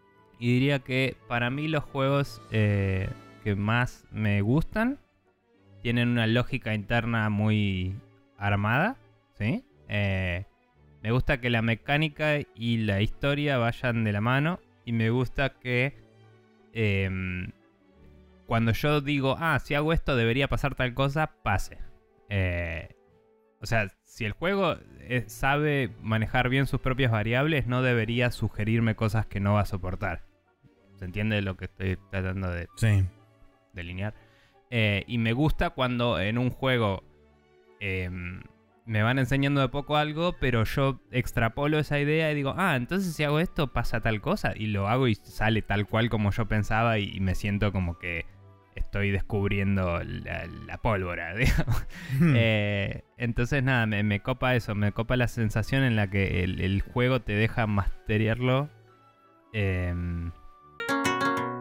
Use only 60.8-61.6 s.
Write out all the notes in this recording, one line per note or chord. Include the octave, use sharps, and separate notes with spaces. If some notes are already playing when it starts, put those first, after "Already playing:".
Already playing: A#4
A#3 C#4
B2 F#4
A#3 C#4
B2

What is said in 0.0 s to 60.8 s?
y diría que para mí los juegos eh, que más me gustan tienen una lógica interna muy armada, ¿sí? Eh, me gusta que la mecánica y la historia vayan de la mano y me gusta que em, cuando yo digo, ah, si hago esto debería pasar tal cosa, pase. Eh, o sea, si el juego eh, sabe manejar bien sus propias variables, no debería sugerirme cosas que no va a soportar. ¿Se entiende lo que estoy tratando de Sí. delinear? Eh, y me gusta cuando en un juego em, me van enseñando de poco algo, pero yo extrapolo esa idea y digo, ah, entonces si hago esto pasa tal cosa. Y lo hago y sale tal cual como yo pensaba y, y me siento como que estoy descubriendo la, pólvora, digamos. Eh, entonces, nada, me, copa eso, me copa la sensación en la que el, juego te deja masterearlo em,